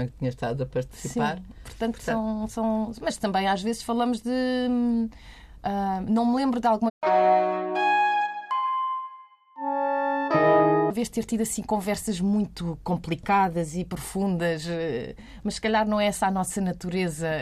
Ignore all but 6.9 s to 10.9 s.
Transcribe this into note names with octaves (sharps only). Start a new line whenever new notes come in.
F#3 D#4 F#4
G#5
C6
C#4 A5
D#3 E4 G#4 D#5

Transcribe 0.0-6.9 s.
em que tinha estado a participar. Sim, portanto, portanto... São, são. Mas também às vezes falamos de. Uh, não me lembro de alguma